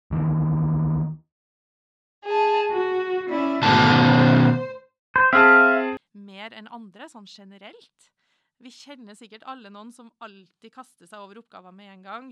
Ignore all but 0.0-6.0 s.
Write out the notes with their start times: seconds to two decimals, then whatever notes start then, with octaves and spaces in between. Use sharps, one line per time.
0.11 D2 D#3 E3
2.25 G#4 A5
2.70 F#4
3.29 C#4 E4 D5
3.63 D2 G#2 B2 D#3 A5 D6
3.96 C5
5.16 C5
5.33 C4 G#4 E5 F5 A5